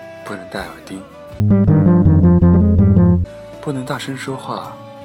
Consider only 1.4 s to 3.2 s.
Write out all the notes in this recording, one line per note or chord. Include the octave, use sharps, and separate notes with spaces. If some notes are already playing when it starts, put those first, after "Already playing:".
Already playing: G#2
G3
G2 D#3
F3
F2 D#3
F3
F2 F3
G3
G#3
G#2 G3
F3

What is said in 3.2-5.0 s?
不能大声说话，